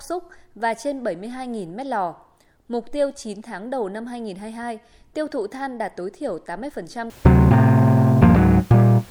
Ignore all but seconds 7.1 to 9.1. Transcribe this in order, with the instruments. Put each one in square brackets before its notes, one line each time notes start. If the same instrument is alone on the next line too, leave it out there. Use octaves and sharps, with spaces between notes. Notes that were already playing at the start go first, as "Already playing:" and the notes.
[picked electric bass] D2 C3 F#3
A2 C3
D#1 G2 F3 A#3
C#2 G#2 F#3
A#2 G3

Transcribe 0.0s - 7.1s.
xúc và trên 72.000 mét lò. Mục tiêu 9 tháng đầu năm 2022, tiêu thụ than đạt tối thiểu 80%